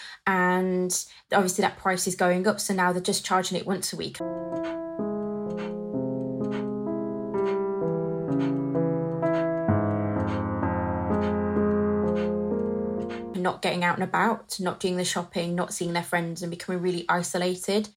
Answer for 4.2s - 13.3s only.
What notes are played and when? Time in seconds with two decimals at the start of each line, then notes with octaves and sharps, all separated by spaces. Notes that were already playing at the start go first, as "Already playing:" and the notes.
Already playing: F3 E4
4.52 E4
4.99 G#3
5.46 F3
5.94 C3
6.40 G#3
6.86 E4
7.34 G3
7.81 E3
8.28 C#3
8.75 E3
9.22 E4
9.68 G#2
10.16 F2
10.63 F2
11.10 G#3
11.56 G#3
12.03 F3
12.51 A#3
12.97 F4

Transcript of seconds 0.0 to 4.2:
And obviously that price is going up so now they're just charging it once a week